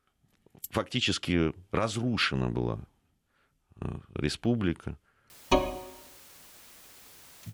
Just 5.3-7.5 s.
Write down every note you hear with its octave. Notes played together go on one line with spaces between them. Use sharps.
C4 D4 D#4 F#4 C5 C#5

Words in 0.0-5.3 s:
фактически разрушена была э, республика,